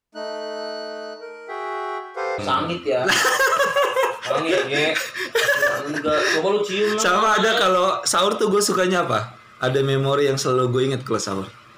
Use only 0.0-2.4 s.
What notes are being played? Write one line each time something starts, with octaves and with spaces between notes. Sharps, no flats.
A3 D#4 F#6
A#4
F#4 G#4 E5 G5
G4 A4 B4 C5 F5 F#5